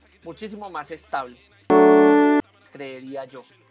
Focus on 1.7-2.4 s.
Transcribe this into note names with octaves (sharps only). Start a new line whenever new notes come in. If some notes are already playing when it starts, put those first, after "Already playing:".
Already playing: F#3 A3 D4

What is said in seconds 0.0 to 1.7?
muchísimo más estable.